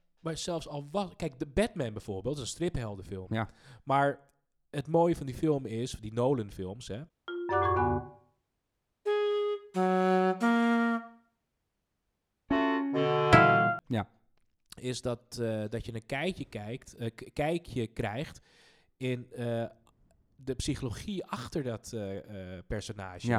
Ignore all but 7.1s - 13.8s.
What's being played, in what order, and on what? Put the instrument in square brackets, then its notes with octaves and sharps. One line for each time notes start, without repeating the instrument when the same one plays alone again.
[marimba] F4
F#2 G4 D5 F#5 D6 F#6
E2 A2 F#4 C#6 G#6
D2 D3 B3 G#5 B5 F#6
[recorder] G#4
F#3
A#3
[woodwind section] A3 F4 F#4 [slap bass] C#4
[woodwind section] B2 D3
[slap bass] A#2 E3 G3 [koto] E4 [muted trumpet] F5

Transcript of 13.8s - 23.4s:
Ja. Is dat, eh, dat je een kijkje, kijkt, k- kijkje krijgt in eh, de psychologie achter dat personage, Ja.